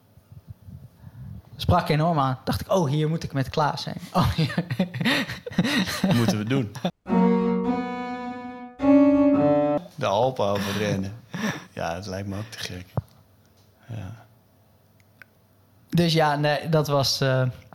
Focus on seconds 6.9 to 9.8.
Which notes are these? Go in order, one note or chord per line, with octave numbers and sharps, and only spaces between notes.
F#3 A#3
B3
C#4 D4
D3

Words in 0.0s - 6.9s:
sprak enorm aan. Dacht ik, oh, hier moet ik met Klaas zijn. Oh, hier. Moeten we doen.